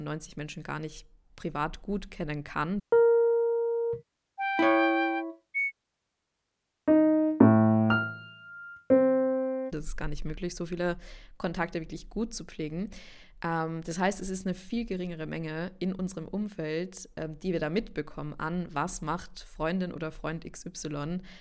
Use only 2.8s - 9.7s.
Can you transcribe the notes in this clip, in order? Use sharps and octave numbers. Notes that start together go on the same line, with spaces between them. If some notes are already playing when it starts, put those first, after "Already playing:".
A#4
G5
E4 C#5
C#7
D#4
A2
F6
C4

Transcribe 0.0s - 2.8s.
90 Menschen gar nicht privat gut kennen kann.